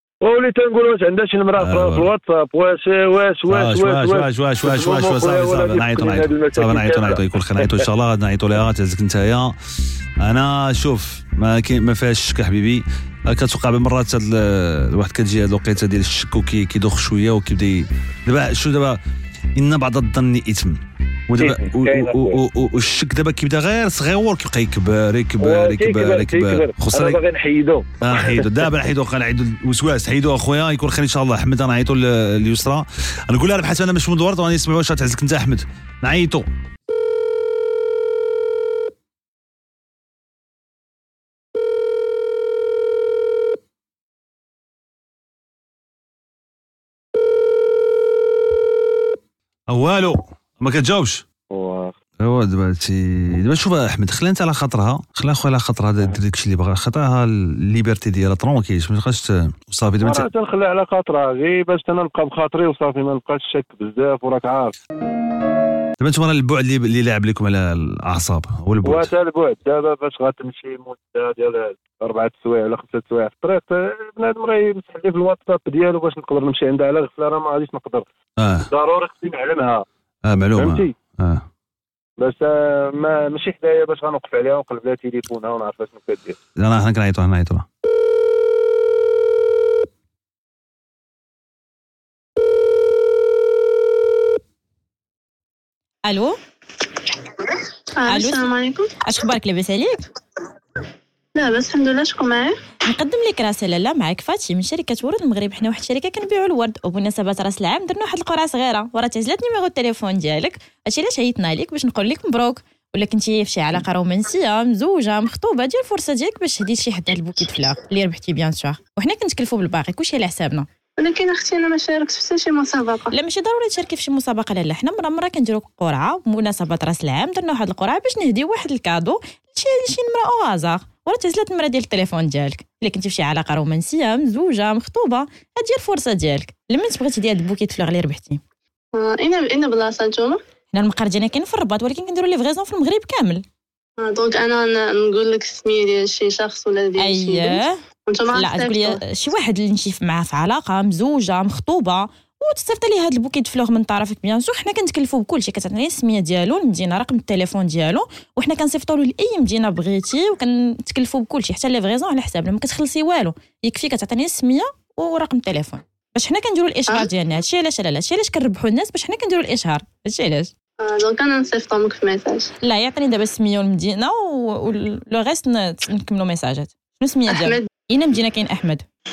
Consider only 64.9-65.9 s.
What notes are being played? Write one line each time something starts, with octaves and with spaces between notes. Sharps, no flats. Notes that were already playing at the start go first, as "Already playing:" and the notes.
Already playing: D#3 D#5
A#3
D#5
D#3 C#5 E5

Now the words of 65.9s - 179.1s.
دابا أنتم راه البعد اللي, اللي لاعب لكم على الأعصاب هو البعد. وتا البعد دابا فاش غتمشي مدة ديال أربعة سوايع ولا خمسة سوايع في الطريق بنادم راه يمسح لي في الواتساب ديالو باش نقدر نمشي عندها على غفله راه ما غاديش نقدر. آه. ضروري خصني نعلمها. آه معلومة. فهمتي؟ آه. بس آه، ما ماشي حدايا باش غنوقف عليها ونقلب لها تليفونها ونعرف شنو كدير لا حنا كنعيطوا حنا نعيطوا ألو؟ ألو؟ السلام عليكم. أش أخبارك لاباس عليك؟ لا بس الحمد لله شكون معايا نقدم لك رساله لا معاك فاتي من شركة ورد المغرب. حنا واحد الشركة كنبيعوا الورد وبمناسبه راس العام درنا واحد القرعة صغيرة وراه تعزلت numéro التليفون ديالك. هادشي علاش عيطنا لك باش نقول لك مبروك ولا كنتي في شي علاقة رومانسية مزوجة مخطوبة دير الفرصه ديالك باش تهدي شي حد على ال bouquet fleurs اللي ربحتي bien sûr. وحنا كنتكلفوا بالباقي كلشي على حسابنا. ولكن أختي أنا ما شاركتش في شي مسابقة. لا ماشي ضروري تشاركي في شي مسابقة. لا حنا مرة مرة كنديروا قرعة بمناسبه رأس العام درنا واحد القرعة باش نهديو واحد ال cadeau لشي شي نمرة au hasard وراه تعزلت النمره ديال التليفون ديالك. إلا كنتي في شي علاقة رومانسية مزوجة مخطوبة هادي الفرصة ديالك. لمن تبغي تهدي هاد ال bouquet fleurs اللي ربحتي؟ آه فين فين بلاصة نتوما. حنا المقر ديالنا كاين في الرباط ولكن كنديروا livraison في المغرب كامل. آه donc أنا نقول لك السميه ديال شي شخص ولا ديال شي بنت. اييه وانتوما لا تقول لي شي واحد اللي نمشي معاه في علاقة مزوجة مخطوبة. وتصيفط لي هاد ال bouquet fleurs من طرفك bien sûr. حنا كنتكلفوا بكل شيء كتعطيني السمية ديالو المدينة رقم التليفون ديالو وحنا كنصيفطوا له لأي مدينة بغيتي وكنتكلفوا بكل شيء حتى livraison على حسابنا ما كتخلصي والو. يكفي كتعطيني السمية ورقم التليفون. باش حنا كنديروا الإشهار آه. ديالنا هادشي علاش لا لا هادشي علاش كنربحوا الناس باش حنا كنديروا الإشهار هادشي علاش؟ آه donc أنا نصيفطهم لك في message لا يعطيني دابا السمية والمدينة و le reste نكملوا ميساجات شنو السمية ديالك؟ اين مدينة كاين أحمد.